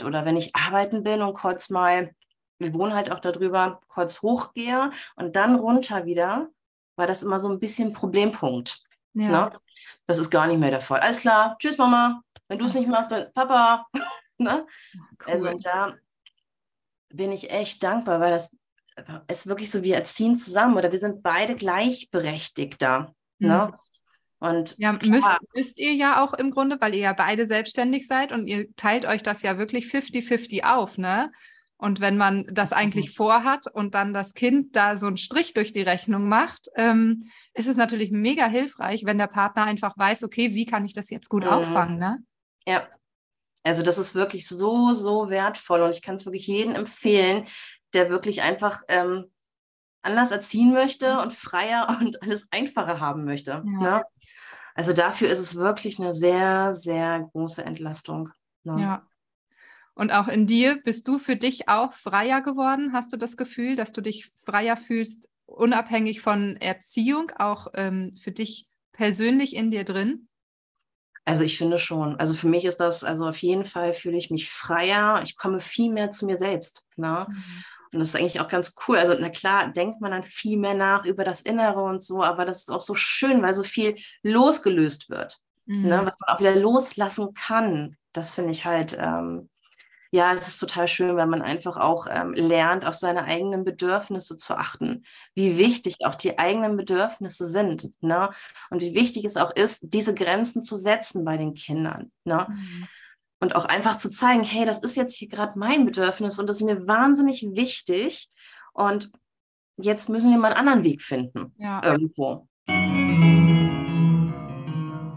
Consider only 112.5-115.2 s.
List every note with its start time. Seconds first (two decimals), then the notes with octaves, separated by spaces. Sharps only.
112.68 F#2 D#4 F#4
112.89 C#3
112.95 C#4
113.08 E3
113.22 E4 G#4
113.29 F#2
113.48 D#2 E4 G#4
113.68 C#3
113.88 E3
114.09 D#2
114.28 C#2
114.49 C3
114.67 D#3
114.88 C#2